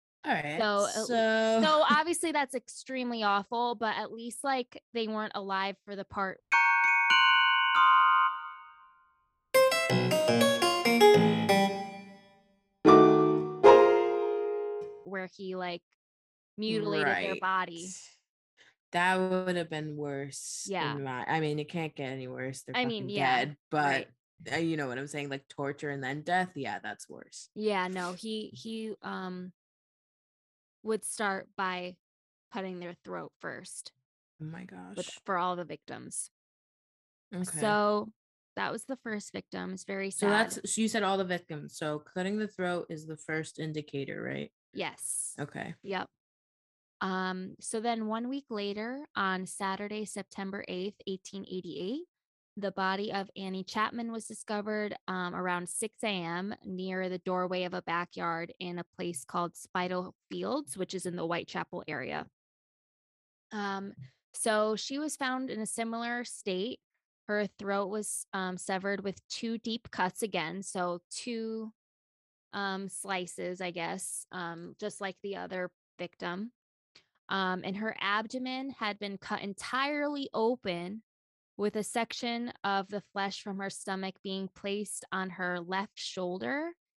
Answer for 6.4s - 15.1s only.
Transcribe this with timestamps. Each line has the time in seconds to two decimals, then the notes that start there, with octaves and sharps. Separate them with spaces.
6.52 A#5 C#6 F#6 G6 C#7 D#7
6.84 C#7 D#7
7.10 C6 F#6 D7 F7 F#7
7.75 C6 D#6 F6
9.55 C5
9.72 E5
9.90 B1
10.11 D#4
10.28 A#2
10.41 C#5
10.62 F4
10.85 A#3
11.01 G#4
11.14 A1
11.49 G3
12.85 D#3 A3 F#4 D6
13.63 F4 G#4 A#4 C5 G#5 A#5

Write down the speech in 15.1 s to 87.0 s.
where he like mutilated their Right. body. That would have been worse. Yeah. my- I mean, it can't get any worse. They're I mean, yeah, dead, but right. uh, you know what I'm saying? Like torture and then death. Yeah, that's worse. Yeah, no, he he um would start by cutting their throat first Oh my gosh. with for all the victims. okay. So that was the first victim. It's very sad. So that's so you said all the victims. So cutting the throat is the first indicator, right? yes. Okay. Yep. Um, so then one week later, on Saturday, September 8th, 1888, the body of Annie Chapman was discovered um, around 6 a.m. near the doorway of a backyard in a place called Spital Fields, which is in the Whitechapel area. Um, so she was found in a similar state. Her throat was um, severed with two deep cuts again. So two um, slices, I guess, um, just like the other victim. Um, and her abdomen had been cut entirely open with a section of the flesh from her stomach being placed on her left shoulder